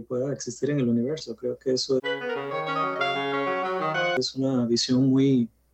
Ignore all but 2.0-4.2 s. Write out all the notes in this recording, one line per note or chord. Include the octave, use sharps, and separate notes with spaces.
C#3 B4
B3
A#4
C#3
D#3 C#5
C#4 C#5
D#5
F#3
D#5
C#3 F5
C#3
C#4
F#3
F#3
D#3
F3 F#5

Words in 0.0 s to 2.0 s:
pueda existir en el universo. Creo que eso